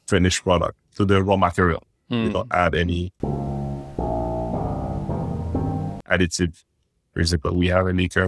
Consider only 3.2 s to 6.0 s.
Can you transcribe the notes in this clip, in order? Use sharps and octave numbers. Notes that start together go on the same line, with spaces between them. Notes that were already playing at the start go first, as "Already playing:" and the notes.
C#2
A#1
G1 C2 A2
E2 A2 C3 D#3
G2 D#3 C4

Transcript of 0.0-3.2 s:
finished product, through the raw material. Mm. We hmm. don't add any